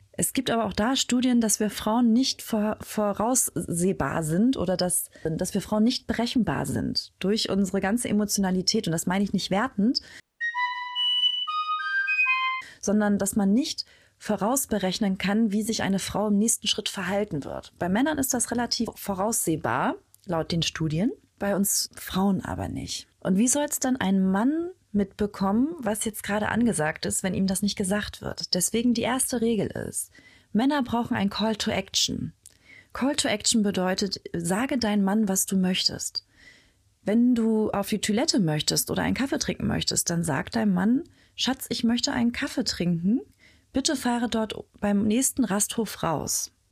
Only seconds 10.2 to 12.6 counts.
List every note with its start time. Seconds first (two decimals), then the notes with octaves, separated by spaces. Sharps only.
10.41 A#6
10.54 B5
10.73 B5
10.95 F#7
11.47 D#6
11.79 G6
12.07 D#7
12.26 C6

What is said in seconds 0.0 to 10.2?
Es gibt aber auch da Studien, dass wir Frauen nicht vor, voraussehbar sind oder dass, dass wir Frauen nicht berechenbar sind durch unsere ganze Emotionalität. Und das meine ich nicht wertend,